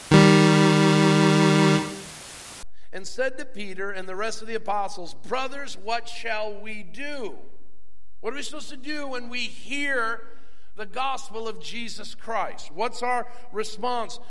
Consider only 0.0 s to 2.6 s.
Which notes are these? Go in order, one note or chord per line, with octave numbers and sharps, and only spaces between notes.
D#3 G3